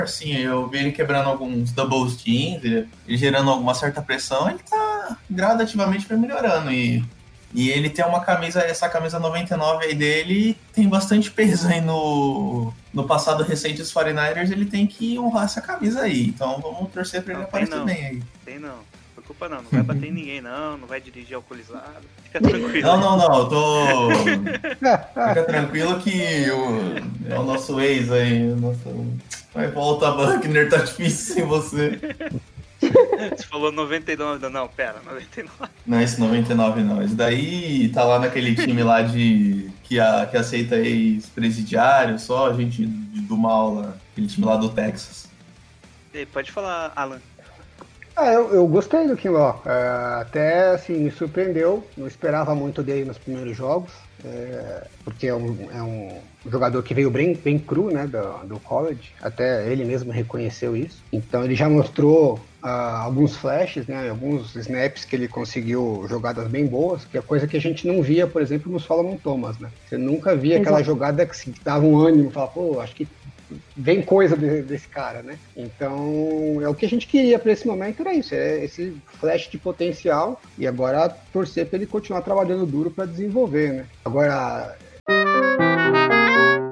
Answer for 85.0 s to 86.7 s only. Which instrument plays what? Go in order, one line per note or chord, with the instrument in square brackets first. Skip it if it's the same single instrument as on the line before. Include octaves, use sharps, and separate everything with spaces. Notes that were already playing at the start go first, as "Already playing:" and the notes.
[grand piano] G3 [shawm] D#5
[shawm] D5
[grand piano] C4
[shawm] C#5
[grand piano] E3 [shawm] G4
[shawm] F#4
[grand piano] C3
[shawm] D#4
[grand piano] A#3 [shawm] G#4
[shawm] C5
[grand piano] C3 [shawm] C#5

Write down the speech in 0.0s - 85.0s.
assim, eu vi ele quebrando alguns doubles teams, ele, gerando alguma certa pressão, ele tá gradativamente melhorando e e ele tem uma camisa, essa camisa 99 aí dele tem bastante peso aí no, no passado recente dos 49ers, ele tem que honrar essa camisa aí. Então vamos torcer pra ele Não aparecer não. bem aí. Tem não. Preocupa não, não vai bater em ninguém não, não vai dirigir alcoolizado. Fica tranquilo. Não, não, não, eu tô. Fica tranquilo que o, é o nosso ex aí, o nosso. Vai volta, Buckner, tá difícil sem você. Você falou 99, não, não, pera, 99. Não, esse 99 não. Esse daí tá lá naquele time lá de. que, a, que aceita ex-presidiário, só gente do mal lá. Aquele time lá do Texas. Pode falar, Alan. É, eu, eu gostei do Kinlaw. É, até assim, me surpreendeu. Não esperava muito dele nos primeiros jogos. É, porque é um, é um jogador que veio bem, bem cru, né, do, do college. Até ele mesmo reconheceu isso. Então ele já mostrou ah, alguns flashes, né, alguns snaps que ele conseguiu jogadas bem boas, que é coisa que a gente não via, por exemplo, no Solomon Thomas, né? Você nunca via aquela jogada que, que dava um ânimo, falava, pô, acho que vem coisa de- desse cara, né? Então, é o que a gente queria para esse momento era isso, é esse flash de potencial e agora torcer para ele continuar trabalhando duro para desenvolver, né? Agora,